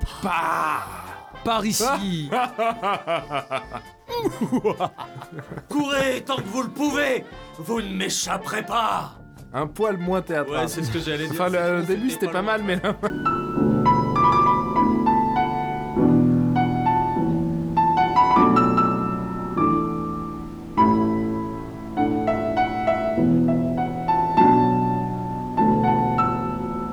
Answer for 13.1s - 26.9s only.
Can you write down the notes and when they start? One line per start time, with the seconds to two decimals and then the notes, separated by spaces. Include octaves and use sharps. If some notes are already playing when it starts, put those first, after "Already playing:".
Already playing: D2 D3 F#3 B3 F#6
13.25 E6
13.56 E1 D2 D3 A3
13.86 B5
14.16 D6
14.24 B5
14.32 D6
14.46 B5
14.76 D2 D3 B3 E4 B5
15.06 A5
15.36 F#5
15.96 E2 B2 B3 D4
16.56 F#5
16.86 A5
17.16 F#1 E2 E3
17.77 A5
17.97 F#5
18.16 B5
18.31 B5
18.36 B1 B2 F#3 A3 D4 D6
18.56 E6
18.77 E6
19.56 E2 E3 A3 D4 D6
20.77 A1 A2 A3 E4 B5
21.97 A2 A3 D4 F#5
22.27 E5
22.57 F#5
22.87 E5
23.17 E1 E2 E3 B3
23.48 E5
23.77 F#5
24.08 A5
24.37 B1 B2 F#3 D4 A5
25.57 E1 D2 D3 A3 A5
25.83 F#5
25.87 A5
26.18 E6